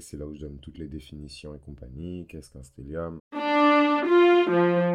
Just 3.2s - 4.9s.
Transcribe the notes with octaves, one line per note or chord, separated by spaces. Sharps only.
D4
F4
F3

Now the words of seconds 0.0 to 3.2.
C'est là où je donne toutes les définitions et compagnie. Qu'est-ce qu'un stellium?